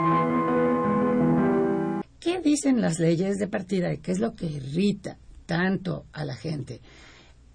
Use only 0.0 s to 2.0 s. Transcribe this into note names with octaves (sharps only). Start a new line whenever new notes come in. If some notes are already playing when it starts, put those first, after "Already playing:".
Already playing: E3 C6
B3
B3
B3
B3
G#3
B3
E3
G3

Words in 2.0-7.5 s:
¿qué dicen las leyes de partida y qué es lo que irrita tanto a la gente?